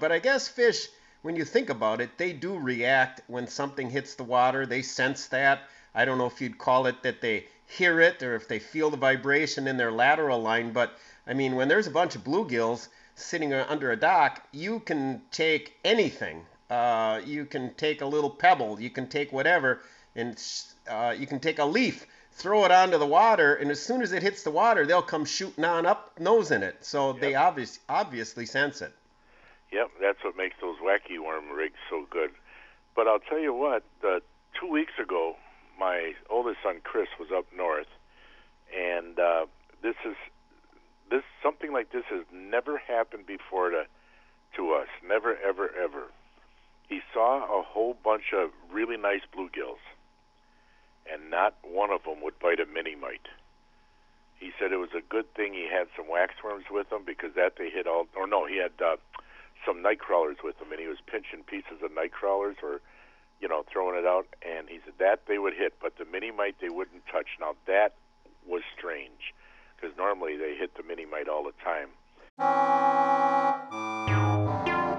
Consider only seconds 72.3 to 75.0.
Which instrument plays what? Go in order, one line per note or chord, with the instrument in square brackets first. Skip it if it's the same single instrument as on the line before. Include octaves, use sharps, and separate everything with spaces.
[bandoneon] E3 C4 C#4
A2 D6
[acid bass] G#2
[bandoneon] F2 D3 G3
[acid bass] F4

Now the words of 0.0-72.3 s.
But I guess fish, when you think about it, they do react when something hits the water. They sense that. I don't know if you'd call it that they hear it or if they feel the vibration in their lateral line, but I mean, when there's a bunch of bluegills sitting under a dock, you can take anything. Uh, you can take a little pebble, you can take whatever, and uh, you can take a leaf, throw it onto the water, and as soon as it hits the water, they'll come shooting on up, nose in it. So they obvious, obviously sense it. Yep, that's what makes those wacky worm rigs so good. But I'll tell you what, uh, two weeks ago, my oldest son Chris was up north, and uh, this is this something like this has never happened before to to us. Never, ever, ever. He saw a whole bunch of really nice bluegills, and not one of them would bite a mini mite. He said it was a good thing he had some waxworms with him because that they hit all. Or no, he had uh, some night crawlers with him, and he was pinching pieces of night crawlers or you know, throwing it out, and he said that they would hit, but the mini mite they wouldn't touch. Now that was strange, because normally they hit the mini mite all the time.